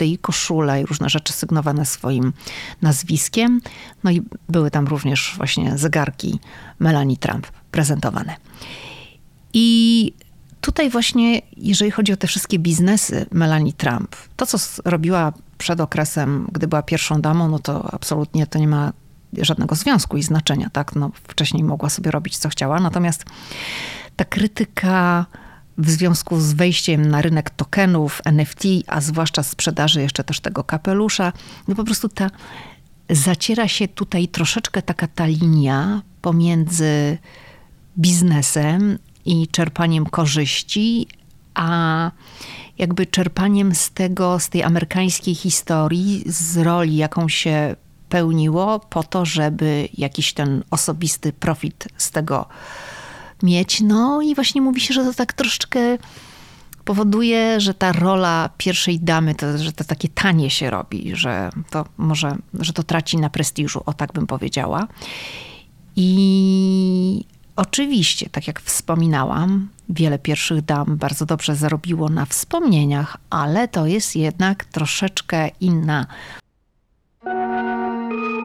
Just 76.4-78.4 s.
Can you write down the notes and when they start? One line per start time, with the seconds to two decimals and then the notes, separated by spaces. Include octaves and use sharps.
77.26 A#3 F#4 F#5
78.11 A4 D#6